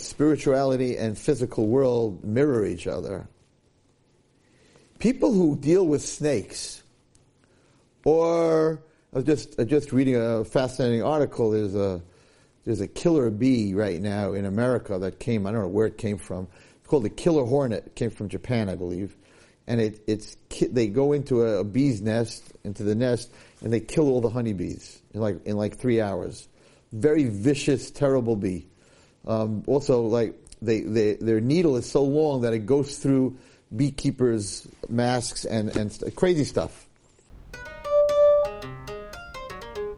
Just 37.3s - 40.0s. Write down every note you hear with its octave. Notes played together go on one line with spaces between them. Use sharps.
B4
D#4
D5
D5
G#3
C3
G#3
F5
C5
F#3
A#3
G#3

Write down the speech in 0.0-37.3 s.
spirituality and physical world mirror each other. People who deal with snakes, or I was just just reading a fascinating article. There's a there's a killer bee right now in America that came, I don't know where it came from. It's called the killer hornet. It came from Japan, I believe. And it, it's, they go into a, a bee's nest, into the nest, and they kill all the honeybees in like, in like three hours. Very vicious, terrible bee. Um, also, like, they, they, their needle is so long that it goes through beekeepers' masks and, and st- crazy stuff.